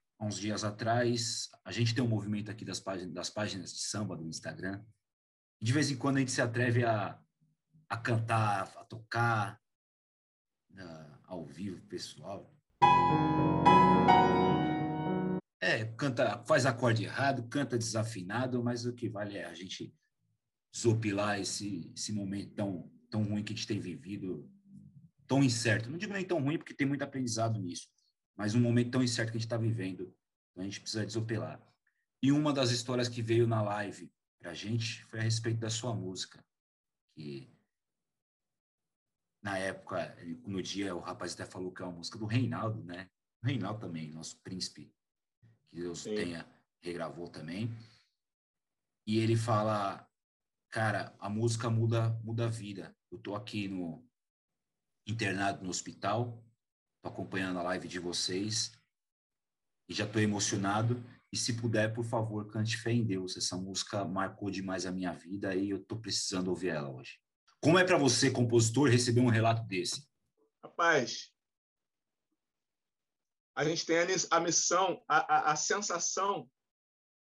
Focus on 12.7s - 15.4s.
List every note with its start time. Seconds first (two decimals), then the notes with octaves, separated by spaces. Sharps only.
12.81 F1 G#5 B5
13.10 D#3
13.38 F1
13.66 F#3 G#5 B5
13.93 A#3
14.08 F#5 A#5
14.22 F#3
14.50 D#3
14.78 D#3
15.06 F#3